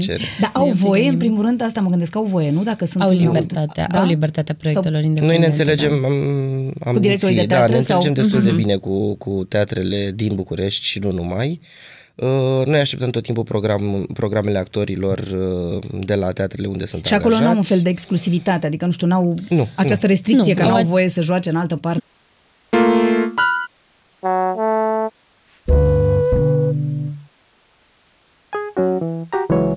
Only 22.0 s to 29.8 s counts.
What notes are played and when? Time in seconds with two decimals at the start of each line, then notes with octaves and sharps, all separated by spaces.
22.73 A3 A#3 F4
23.38 B5 F6 F#6
24.24 F#3
24.57 A3
25.68 D2 G2 B4
26.32 B2 D3
28.53 G#4 G#5
28.77 F#3 C#4 F#4
29.01 E3
29.33 F#4 G4 A#5
29.49 C#2 E3 F#3 G#3 C#5